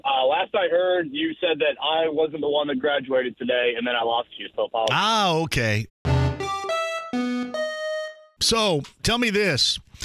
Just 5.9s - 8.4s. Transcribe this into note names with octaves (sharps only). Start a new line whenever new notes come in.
E2 C3 D4
G4 D6
E5 E6
B3
D#5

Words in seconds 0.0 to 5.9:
Uh, last I heard, you said that I wasn't the one that graduated today, and then I lost you. So apologies. Ah, okay.